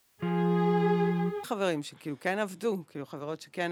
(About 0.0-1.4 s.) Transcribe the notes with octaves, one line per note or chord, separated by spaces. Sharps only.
F3 G#4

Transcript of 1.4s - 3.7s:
חברים שכאילו כן עבדו, כאילו חברות שכן